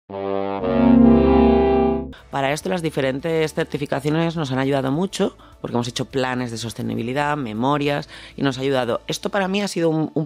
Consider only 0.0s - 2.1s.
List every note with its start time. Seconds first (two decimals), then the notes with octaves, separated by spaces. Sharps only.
0.10 G2
0.60 C#2 F#2 A#3 C4
1.02 E3 G4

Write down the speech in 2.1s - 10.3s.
Para esto las diferentes certificaciones nos han ayudado mucho, porque hemos hecho planes de sostenibilidad, memorias, y nos ha ayudado. Esto para mí ha sido un,